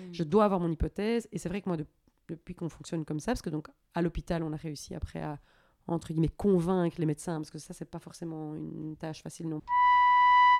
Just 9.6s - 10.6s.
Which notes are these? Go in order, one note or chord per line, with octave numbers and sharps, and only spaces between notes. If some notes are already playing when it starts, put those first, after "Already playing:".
B5